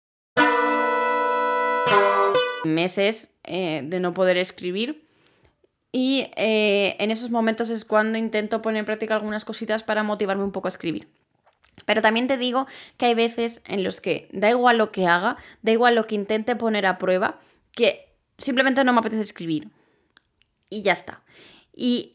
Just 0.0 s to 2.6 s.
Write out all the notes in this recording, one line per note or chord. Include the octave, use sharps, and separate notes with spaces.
A#3 D4 B4 E5
G3 A#3
B4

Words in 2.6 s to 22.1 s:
meses de no poder escribir. Y eh, en esos momentos es cuando intento poner en práctica algunas cositas para motivarme un poco a escribir. Pero también te digo que hay veces en los que da igual lo que haga, da igual lo que intente poner a prueba, que simplemente no me apetece escribir. Y ya está. Y